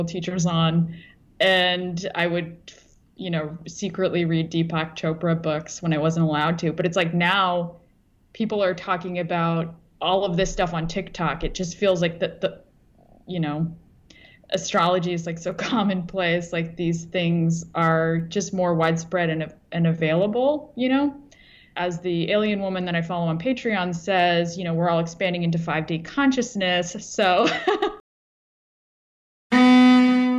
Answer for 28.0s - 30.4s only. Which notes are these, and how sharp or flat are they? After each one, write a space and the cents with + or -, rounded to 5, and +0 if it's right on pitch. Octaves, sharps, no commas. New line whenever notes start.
B3 +30